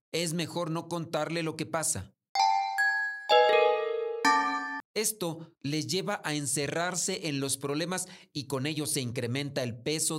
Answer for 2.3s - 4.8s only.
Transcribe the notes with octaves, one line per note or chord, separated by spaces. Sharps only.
G5 A5
G#6
B4 D#5 G#5
A4 A#4
C#4 A5 D6 A6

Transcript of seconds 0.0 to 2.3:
Es mejor no contarle lo que pasa.